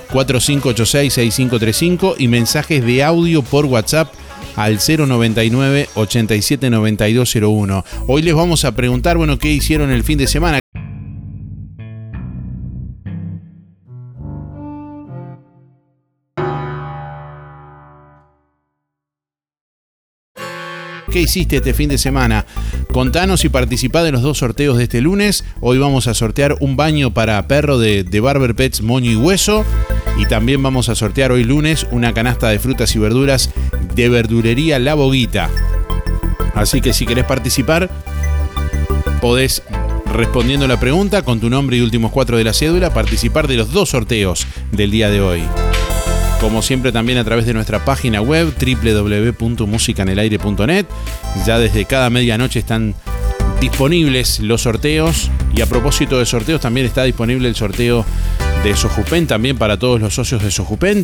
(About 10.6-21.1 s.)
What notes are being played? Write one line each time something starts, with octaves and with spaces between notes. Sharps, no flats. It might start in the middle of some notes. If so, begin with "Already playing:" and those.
G#1 F#2 C#3
A2
F1 B1 F#2
G2 E3 F3
B2
G1 D2
D4
C3 F3
D2 B2
E3 F4 A4 C5 C#5 C#6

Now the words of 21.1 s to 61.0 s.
¿Qué hiciste este fin de semana? Contanos y participá de los dos sorteos de este lunes. Hoy vamos a sortear un baño para perro de, Barber Pets Moño y Hueso. Y también vamos a sortear hoy lunes una canasta de frutas y verduras de verdurería La Boguita. Así que si querés participar, podés respondiendo la pregunta con tu nombre y últimos cuatro de la cédula, participar de los dos sorteos del día de hoy. Como siempre también a través de nuestra página web www.musicanelaire.net. Ya desde cada medianoche están disponibles los sorteos y a propósito de sorteos también está disponible el sorteo de Sojupen también para todos los socios de Sojupen.